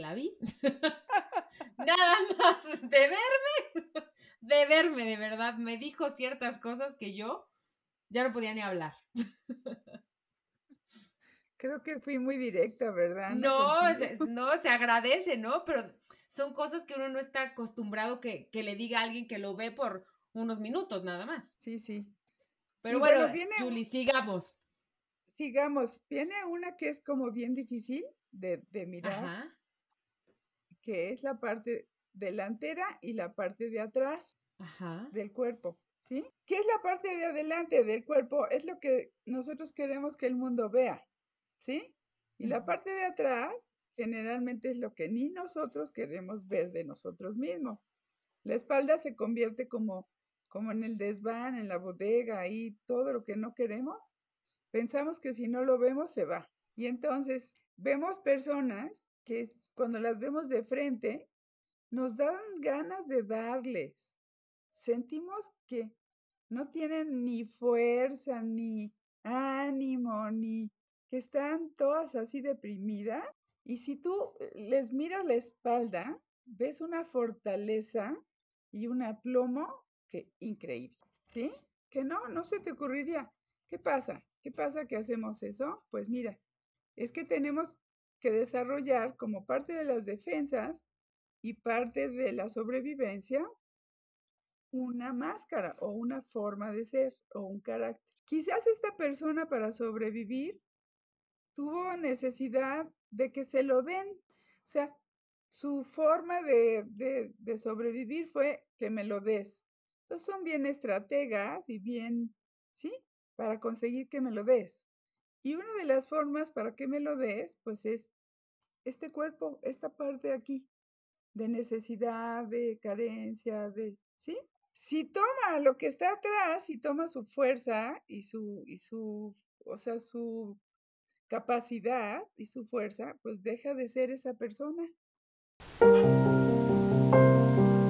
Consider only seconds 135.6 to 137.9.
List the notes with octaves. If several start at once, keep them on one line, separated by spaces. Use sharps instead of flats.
G3 A#4
C3
C3
A#3
G3
C3
C3 C5
A#3
G3